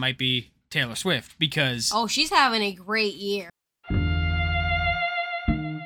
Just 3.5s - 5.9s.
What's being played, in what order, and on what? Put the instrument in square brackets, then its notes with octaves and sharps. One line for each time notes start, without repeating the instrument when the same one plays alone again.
[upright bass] G1 E2 [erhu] F5
[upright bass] D#3